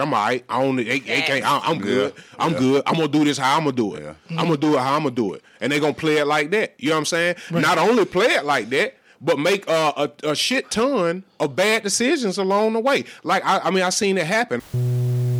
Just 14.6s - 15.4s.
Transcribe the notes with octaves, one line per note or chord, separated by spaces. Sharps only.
B2